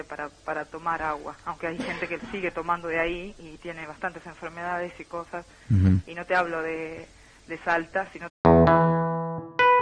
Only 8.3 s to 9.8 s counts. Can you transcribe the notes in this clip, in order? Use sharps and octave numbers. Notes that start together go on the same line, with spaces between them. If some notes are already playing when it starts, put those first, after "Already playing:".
E2
E3
B4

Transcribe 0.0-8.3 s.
para, para tomar agua, aunque hay gente que sigue tomando de ahí y tiene bastantes enfermedades y cosas, y no te hablo de, de Salta, sino